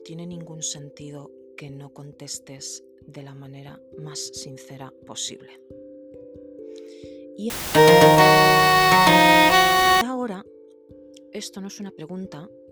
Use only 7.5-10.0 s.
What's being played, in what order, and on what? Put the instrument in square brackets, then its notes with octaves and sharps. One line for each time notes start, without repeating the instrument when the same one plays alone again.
[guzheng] D#3 [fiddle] A#4
[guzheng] F3
D#3
[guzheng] F#3 [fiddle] F#4
[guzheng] F#3
[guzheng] F3 [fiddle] D#4
[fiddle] F#4